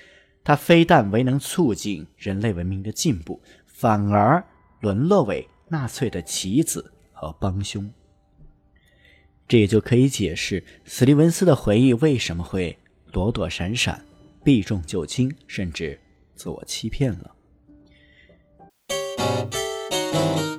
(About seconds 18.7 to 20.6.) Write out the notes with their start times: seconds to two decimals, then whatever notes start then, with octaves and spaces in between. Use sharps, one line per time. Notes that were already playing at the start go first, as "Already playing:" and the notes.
18.90 G4 C#5 G5
19.18 G#2 B2 F#3 G3 C#4
19.52 G4 A4 E5 G5
19.91 D#4 F#4 C#5 F#5 A#5 C6
20.12 G2 D#3 E3 F#3 C4 E4
20.36 D#4 A#4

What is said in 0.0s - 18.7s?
他非但未能促进人类文明的进步，反而沦落为纳粹的棋子和帮凶。这也就可以解释史蒂文斯的回忆为什么会躲躲闪闪、避重就轻，甚至自我欺骗了。